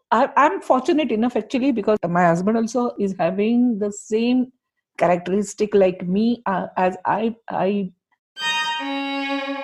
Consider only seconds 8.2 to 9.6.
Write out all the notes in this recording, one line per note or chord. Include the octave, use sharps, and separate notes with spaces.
A#5 D#6 G6
C#4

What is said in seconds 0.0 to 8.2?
I, i'm fortunate enough actually because my husband also is having the same characteristic like me uh, as i i